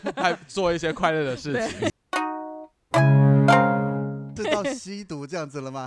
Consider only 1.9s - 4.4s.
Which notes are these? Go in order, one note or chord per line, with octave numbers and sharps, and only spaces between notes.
D#4 F#4
C#3 G#3 E4 D5 G#5
C4 A#4 F5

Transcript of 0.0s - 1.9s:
还做一些快乐的事情。